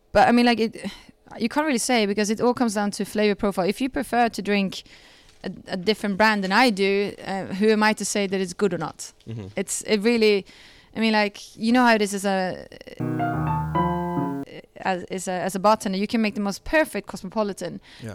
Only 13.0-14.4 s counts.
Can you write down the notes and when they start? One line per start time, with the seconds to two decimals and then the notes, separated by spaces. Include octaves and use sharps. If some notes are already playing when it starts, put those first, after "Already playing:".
Already playing: B2 D#3
13.19 F5
13.33 D#2
13.47 A5
13.75 F3 B5
14.17 C#3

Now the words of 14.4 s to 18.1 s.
as, as a as a bartender. You can make the most perfect cosmopolitan, Yeah.